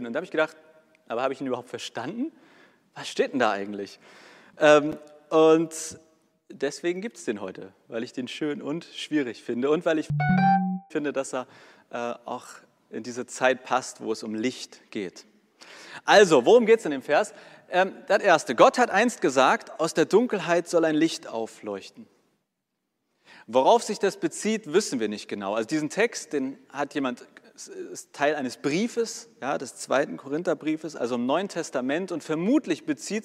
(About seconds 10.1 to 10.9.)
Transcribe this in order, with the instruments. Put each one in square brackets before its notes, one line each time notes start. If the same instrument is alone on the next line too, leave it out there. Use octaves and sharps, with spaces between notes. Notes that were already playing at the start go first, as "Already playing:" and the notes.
Already playing: [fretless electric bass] D3
[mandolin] F#5
[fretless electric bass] F#3
[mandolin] G5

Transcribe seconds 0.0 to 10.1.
Und da habe ich gedacht, aber habe ich ihn überhaupt verstanden? Was steht denn da eigentlich? Ähm, und deswegen gibt es den heute, weil ich den schön und schwierig finde und weil ich